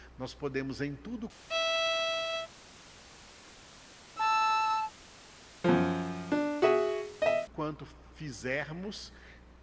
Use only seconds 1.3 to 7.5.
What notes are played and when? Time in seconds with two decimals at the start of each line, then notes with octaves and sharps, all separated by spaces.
1.51 E5
4.19 A5 E6
5.64 F#2 F3
6.32 D4
6.62 F#4 G#4 E5
7.22 D#5 E5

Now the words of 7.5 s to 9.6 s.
quanto fizermos